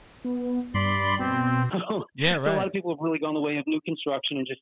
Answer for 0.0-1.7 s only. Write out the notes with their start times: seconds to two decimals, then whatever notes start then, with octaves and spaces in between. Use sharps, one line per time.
0.25 B3
0.74 G2 D5 B5 C6
1.19 B2 C4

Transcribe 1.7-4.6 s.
So, yeah, right. So a lot of people have really gone the way of new construction and just